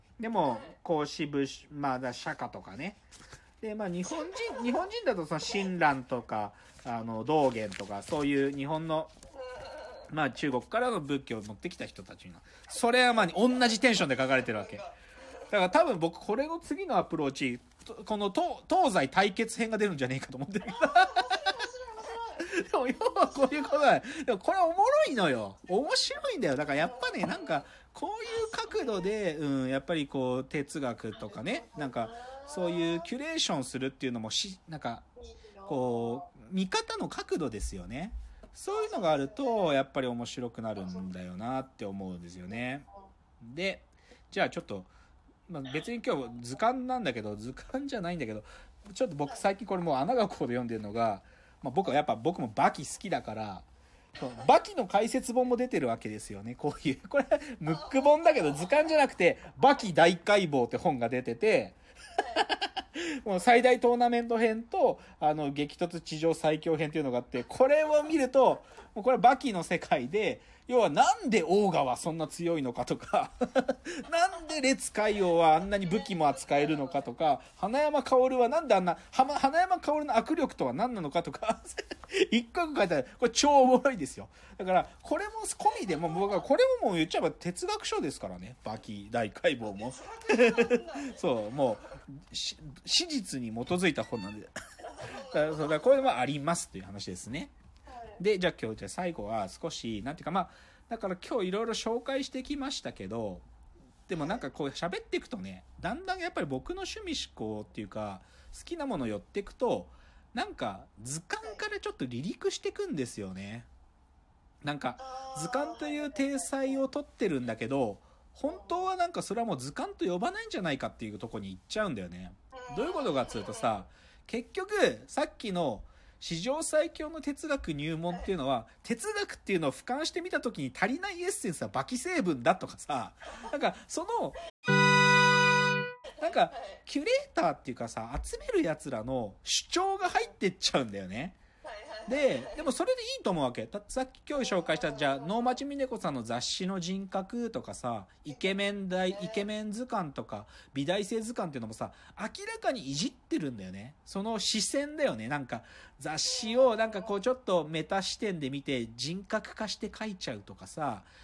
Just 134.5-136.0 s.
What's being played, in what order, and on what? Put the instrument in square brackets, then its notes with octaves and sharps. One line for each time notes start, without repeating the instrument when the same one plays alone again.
[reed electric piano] D3 G3 G4 [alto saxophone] B4 [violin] B5 D#6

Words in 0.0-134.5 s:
でも、孔子仏、ま、だ釈迦とかね。で、まあ、日本人、日本人だとその、親鸞とか、あの、道元とか、そういう日本の、まあ、中国からの仏教を持ってきた人たちの、それはまあ、同じテンションで書かれてるわけ。だから多分僕、これの次のアプローチ、この東東西対決編が出るんじゃねえかと思ってる。でも要はこういうことだよ。でもこれおもろいのよ。面白いんだよ。だからやっぱね、なんか、こういう角度で、うん、やっぱりこう、哲学とかね、なんか、そういうキュレーションするっていうのもし、なんか、こう、見方の角度ですよね。そういうのがあると、やっぱり面白くなるんだよなって思うんですよね。で、じゃあちょっと、まあ、別に今日図鑑なんだけど、図鑑じゃないんだけど、ちょっと僕最近これもう穴がこうで読んでるのが、まあ、僕はやっぱ僕もバキ好きだから、バキの解説本も出てるわけですよね。こういう。これ、ムック本だけど図鑑じゃなくて、バキ大解剖って本が出てて、もう最大トーナメント編と、あの、激突地上最強編っていうのがあって、これを見ると、もうこれはバキの世界で、要はなんでオーガはそんな強いのかとか、なんで列海王はあんなに武器も扱えるのかとか、花山薫はなんであんな、はま花山薫の握力とは何なのかとか、一個一個書いてある。これ超おもろいですよ。だから、これも込みでも、僕はこれももう言っちゃえば哲学書ですからね。バキ大解剖も。そう、もう、し史実に基づいた本なんで。だから、そうだからこれもありますという話ですね。はいで、じゃあ今日、じゃあ最後は少し、なんていうかまあ、だから今日いろいろ紹介してきましたけど、でもなんかこう喋っていくとね、だんだんやっぱり僕の趣味思考っていうか、好きなもの寄っていくと、なんか図鑑からちょっと離陸していくんですよね。なんか、図鑑という体裁を取ってるんだけど、本当はなんかそれはもう図鑑と呼ばないんじゃないかっていうところに行っちゃうんだよね。どういうことかっつうとさ、結局、さっきの史上最強の哲学入門っていうのは、哲学っていうのを俯瞰してみた時に足りないエッセンスはバキ成分だとかさ、なんかその、